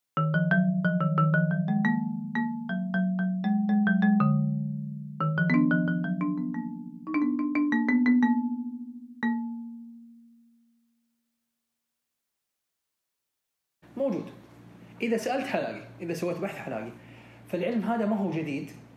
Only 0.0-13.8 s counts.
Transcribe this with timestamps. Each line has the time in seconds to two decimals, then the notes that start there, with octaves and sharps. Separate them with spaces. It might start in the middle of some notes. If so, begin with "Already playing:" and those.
0.17 D#3
0.34 F3
0.51 F#3
0.84 F3
1.01 D#3
1.18 D#3
1.34 F3
1.51 F#3
1.68 G#3
1.85 A#3
2.36 A#3
2.69 F#3
2.94 F#3
3.19 F#3
3.44 G#3
3.69 G#3
3.87 F#3
4.02 G#3
4.20 D3
5.21 D#3
5.38 F3
5.50 B3
5.54 D4
5.71 F3
5.87 F3
6.04 F#3
6.21 D4
6.38 B3
6.54 A#3
7.07 D#4
7.14 D4
7.22 B3
7.39 D4
7.55 D4
7.72 A#3
7.89 B3
8.06 B3
8.23 A#3
9.23 A#3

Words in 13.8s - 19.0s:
موجود. إذا سألت حلاقي. إذا سويت بحث حلاقي. فالعلم هذا ما هو جديد.